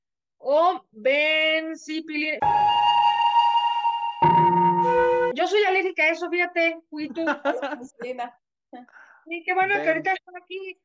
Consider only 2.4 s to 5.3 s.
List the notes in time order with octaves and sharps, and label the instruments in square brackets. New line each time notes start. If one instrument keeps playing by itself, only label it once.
[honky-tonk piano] G#5 [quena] A#5
[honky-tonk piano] F3 A#5
[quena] B4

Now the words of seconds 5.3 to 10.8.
Yo soy alérgica a eso, fíjate, fui tú. Sí, qué bueno que ahorita estoy aquí.